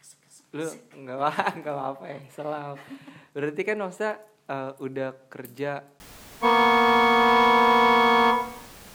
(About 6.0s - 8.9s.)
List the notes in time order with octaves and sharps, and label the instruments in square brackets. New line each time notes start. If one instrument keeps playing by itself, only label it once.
[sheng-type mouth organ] A#3 B3 C#6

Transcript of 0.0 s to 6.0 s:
lu nggak apa nggak apa ya salah. Berarti kan maksudnya eh, udah kerja